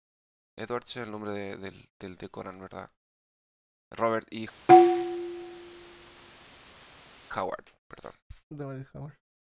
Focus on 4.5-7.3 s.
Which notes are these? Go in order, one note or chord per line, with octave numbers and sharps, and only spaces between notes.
F4 F#5